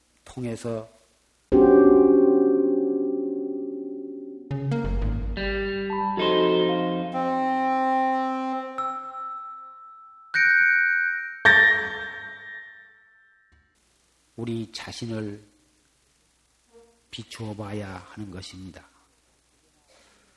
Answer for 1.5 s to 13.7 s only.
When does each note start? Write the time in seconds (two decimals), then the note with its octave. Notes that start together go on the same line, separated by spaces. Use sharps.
1.52 B3 C#4 D4 F#4 G4 C5
4.51 C#3
4.71 A#3
4.84 F#1
5.02 G#1
5.37 G3
5.90 A5 B5
6.17 F2 D#4 F#4 A4 C5
6.69 F5
7.13 C4
8.78 E6
10.34 F#6 G6 A#6 C#7 D7
11.45 G6 A6 A#6